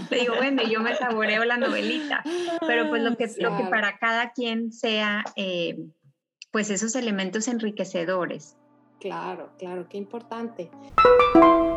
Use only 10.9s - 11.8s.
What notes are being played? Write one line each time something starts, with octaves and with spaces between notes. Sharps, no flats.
E6
B4
D6
E4
C6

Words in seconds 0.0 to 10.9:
te digo, bueno, yo me saboreo la novelita, pero pues lo que, lo que para cada quien sea, eh, pues esos elementos enriquecedores. Claro, claro, qué importante.